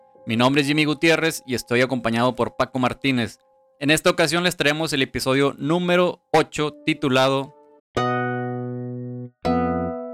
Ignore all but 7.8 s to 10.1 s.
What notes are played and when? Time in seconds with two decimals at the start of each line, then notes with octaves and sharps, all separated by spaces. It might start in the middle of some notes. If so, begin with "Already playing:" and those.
7.97 B2 D#5 F#5
9.45 F2 B3 E5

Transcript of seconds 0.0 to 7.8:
Mi nombre es Jimmy Gutiérrez y estoy acompañado por Paco Martínez. En esta ocasión les traemos el episodio número 8 titulado